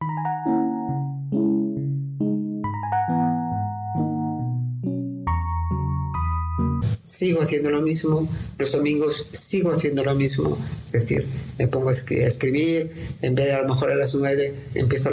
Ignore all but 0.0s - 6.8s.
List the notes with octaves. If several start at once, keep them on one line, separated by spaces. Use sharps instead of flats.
D#3 B5
A#5
G#5
F#5 A#5
A#3 C#4 E4
C#3
G#3 C#4 E4
C#3
G#3 D#4
G#2 B5
A#5
G#5
F#5 A#5
E3 B3
G#2
D#3 A#3 D#4
B2
F#3 C#4
E2 A#5 C#6
C#3 F#3
E2 B5 D#6
C#3 F#3 A#3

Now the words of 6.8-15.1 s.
sigo haciendo lo mismo, los domingos sigo haciendo lo mismo, es decir, me pongo a escribir, en vez de a lo mejor a las 9 empiezo a